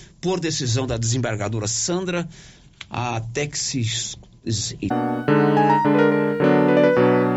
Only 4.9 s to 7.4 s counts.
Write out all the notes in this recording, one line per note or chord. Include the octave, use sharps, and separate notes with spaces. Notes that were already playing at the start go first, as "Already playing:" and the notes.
Already playing: B2 A#3 D4 F#5
D3 G#3 D#4
G#5
A#5
D3 G#3 D4
B4
A#4
A#4
D3 F#3 B3 D4
B4
D5
B4
B2 F#3 D4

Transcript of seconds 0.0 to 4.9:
por decisão da desembargadora Sandra, até que se